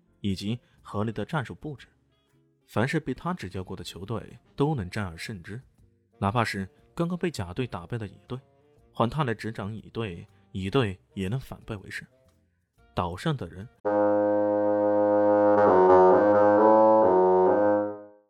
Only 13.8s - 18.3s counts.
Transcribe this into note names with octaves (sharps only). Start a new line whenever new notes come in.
G#2
G#2
F#2
F#2
G#2
G#2
A2
F#2
G#2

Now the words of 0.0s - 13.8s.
以及合理的战术布置。凡是被他指教过的球队都能战而胜之，哪怕是刚刚被甲队打败的乙队，换他来执掌乙队，乙队也能反败为胜。岛上的人